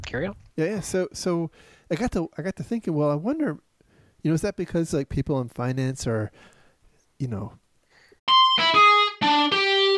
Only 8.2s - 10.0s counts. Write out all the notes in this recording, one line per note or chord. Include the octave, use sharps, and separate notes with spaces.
C6
E4
G#4
D4
G4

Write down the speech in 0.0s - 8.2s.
carry on. Yeah, yeah. So so I got to I got to thinking. Well, I wonder, you know, is that because like people in finance are, you know,